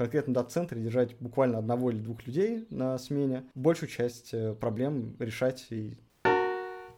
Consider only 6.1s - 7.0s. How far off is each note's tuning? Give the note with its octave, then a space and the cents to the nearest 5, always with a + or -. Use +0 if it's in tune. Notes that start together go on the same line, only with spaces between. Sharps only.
F#4 +0 A#4 +0 A5 +30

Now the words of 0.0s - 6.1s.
конкретном дата-центре держать буквально одного или двух людей на смене, большую часть э, проблем решать и